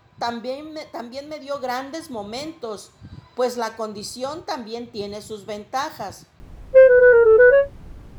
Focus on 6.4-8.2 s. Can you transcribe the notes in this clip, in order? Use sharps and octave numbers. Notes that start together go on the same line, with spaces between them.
C5
B4
B4
A#4
A4
B4
C#5